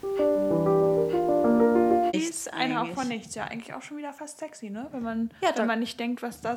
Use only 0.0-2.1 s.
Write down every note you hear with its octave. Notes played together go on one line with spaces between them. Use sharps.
G4
D4
G3
E3
G4
D4
A#4
F4
D4
A#3
A#4
F4
F4